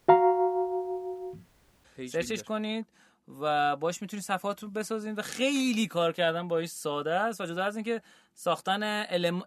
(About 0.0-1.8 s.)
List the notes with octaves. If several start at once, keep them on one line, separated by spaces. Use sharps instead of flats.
F#4 F5 A#5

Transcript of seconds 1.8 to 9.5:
searchش کنید و باش می‌تونید صفحاتون بسازید و خیلی کار کردن باش ساده است. و جدا از اینکه ساختن الم...